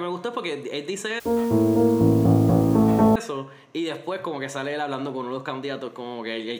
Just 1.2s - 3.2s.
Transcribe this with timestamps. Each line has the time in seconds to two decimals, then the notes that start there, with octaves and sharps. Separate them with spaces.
1.25 A#3
1.50 A2
1.75 A#3
2.00 A1
2.25 A1
2.49 A1
2.75 A3
2.99 A3